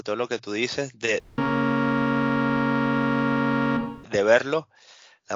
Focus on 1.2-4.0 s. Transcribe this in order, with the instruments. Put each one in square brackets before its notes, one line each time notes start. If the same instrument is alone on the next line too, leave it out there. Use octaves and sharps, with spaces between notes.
[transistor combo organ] C#3 A#3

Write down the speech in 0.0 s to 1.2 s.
todo lo que tú dices, de,